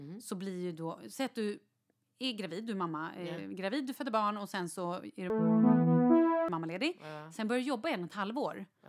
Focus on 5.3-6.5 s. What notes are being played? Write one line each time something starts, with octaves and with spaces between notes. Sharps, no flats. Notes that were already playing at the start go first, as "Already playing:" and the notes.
Already playing: A3
E3
B3
B3
E4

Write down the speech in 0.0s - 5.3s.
så blir ju då... Säg att du är gravid, du är mamma, eh, gravid, du föder barn och sen så är du